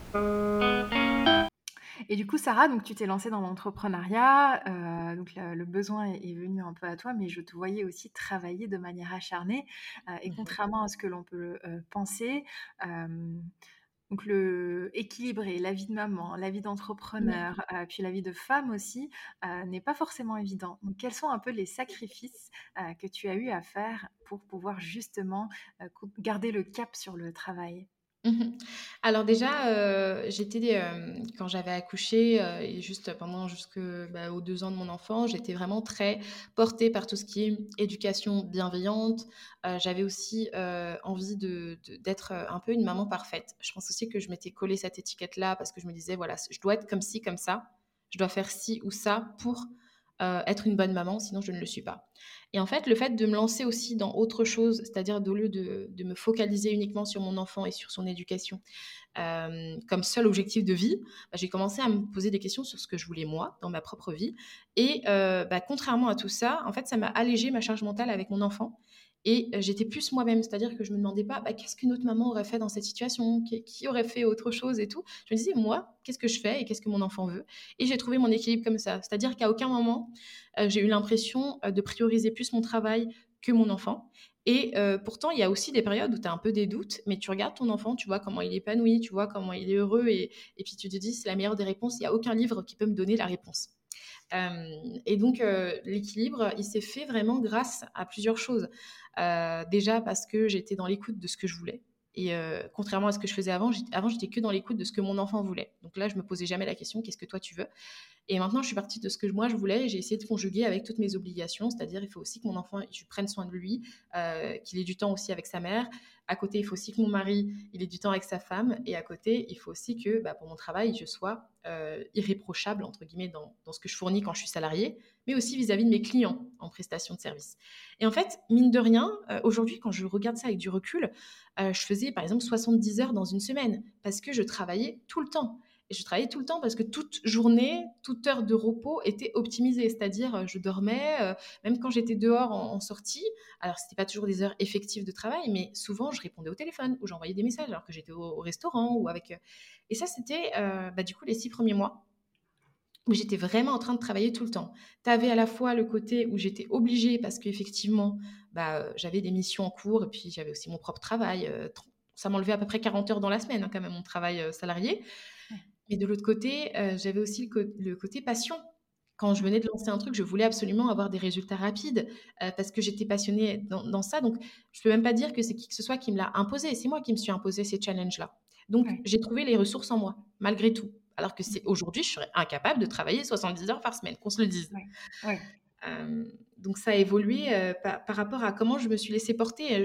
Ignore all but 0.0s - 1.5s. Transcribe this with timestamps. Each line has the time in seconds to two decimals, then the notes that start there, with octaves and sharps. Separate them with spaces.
0.14 G#3
0.61 B3
0.92 A#3 C#4
1.26 G#2 E4 G5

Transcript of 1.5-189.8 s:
Et du coup, Sarah, donc tu t'es lancée dans l'entrepreneuriat, donc le, besoin est, venu un peu à toi, mais je te voyais aussi travailler de manière acharnée. et mmh contrairement à ce que l'on peut penser, donc le équilibrer la vie de maman, la vie d'entrepreneur, euh, puis la vie de femme aussi, euh, n'est pas forcément évident. Donc quels sont un peu les sacrifices euh, que tu as eu à faire pour pouvoir justement garder le cap sur le travail? Mmh Alors déjà, euh, j'étais, euh, quand j'avais accouché, euh, et juste pendant jusque, bah, aux deux ans de mon enfant, j'étais vraiment très portée par tout ce qui est éducation bienveillante. j'avais aussi, envie de d'être, un peu une maman parfaite. Je pense aussi que je m'étais collé cette étiquette-là parce que je me disais: «Voilà, je dois être comme ci, comme ça. Je dois faire ci ou ça pour, être une bonne maman, sinon je ne le suis pas». Et en fait, le fait de me lancer aussi dans autre chose, c'est-à-dire au lieu de, me focaliser uniquement sur mon enfant et sur son éducation euh, comme seul objectif de vie, bah, j'ai commencé à me poser des questions sur ce que je voulais moi dans ma propre vie. Et euh, bah, contrairement à tout ça, en fait, ça m'a allégé ma charge mentale avec mon enfant. Et euh, j'étais plus moi-même, c'est-à-dire que je me demandais pas bah, qu'est-ce qu'une autre maman aurait fait dans cette situation, qui, aurait fait autre chose et tout? Je me disais, moi, qu'est-ce que je fais et qu'est-ce que mon enfant veut? Et j'ai trouvé mon équilibre comme ça. C'est-à-dire qu'à aucun moment, euh, j'ai eu l'impression euh, de prioriser plus mon travail que mon enfant. Et pourtant, il y a aussi des périodes où tu as un peu des doutes, mais tu regardes ton enfant, tu vois comment il est épanoui, tu vois comment il est heureux, et, et puis tu te dis, c'est la meilleure des réponses, il n'y a aucun livre qui peut me donner la réponse. Et donc, l'équilibre, il s'est fait vraiment grâce à plusieurs choses. Euh, déjà parce que j'étais dans l'écoute de ce que je voulais. Et euh, contrairement à ce que je faisais avant, avant j'étais que dans l'écoute de ce que mon enfant voulait. Donc là, je me posais jamais la question qu'est-ce que toi tu veux? Et maintenant, je suis partie de ce que moi je voulais et j'ai essayé de conjuguer avec toutes mes obligations. C'est-à-dire, il faut aussi que mon enfant, je prenne soin de lui, euh, qu'il ait du temps aussi avec sa mère, à côté, il faut aussi que mon mari, il ait du temps avec sa femme. Et à côté, il faut aussi que bah, pour mon travail, je sois euh, irréprochable, entre guillemets, dans, ce que je fournis quand je suis salariée, mais aussi vis-à-vis de mes clients en prestation de service. Et en fait, mine de rien, euh, aujourd'hui, quand je regarde ça avec du recul, euh, je faisais par exemple 70 heures dans une semaine parce que je travaillais tout le temps. Et je travaillais tout le temps parce que toute journée, toute heure de repos était optimisée. C'est-à-dire, euh, je dormais, même quand j'étais dehors en, sortie. Alors, c'était pas toujours des heures effectives de travail, mais souvent, je répondais au téléphone ou j'envoyais des messages alors que j'étais au, restaurant ou avec. Et ça, c'était bah, du coup les six premiers mois où j'étais vraiment en train de travailler tout le temps. Tu avais à la fois le côté où j'étais obligée parce qu'effectivement, bah, j'avais des missions en cours et puis j'avais aussi mon propre travail. ça m'enlevait à peu près 40 heures dans la semaine, hein, quand même, mon travail salarié. Mais de l'autre côté, euh, j'avais aussi le, côté passion. Quand je venais de lancer un truc, je voulais absolument avoir des résultats rapides euh, parce que j'étais passionnée dans, ça. Donc, je ne peux même pas dire que c'est qui que ce soit qui me l'a imposé. C'est moi qui me suis imposé ces challenges-là. Donc, j'ai trouvé les ressources en moi, malgré tout. Alors que c'est aujourd'hui, je serais incapable de travailler 70 heures par semaine, qu'on se le dise. donc ça a évolué par, rapport à comment je me suis laissée porter.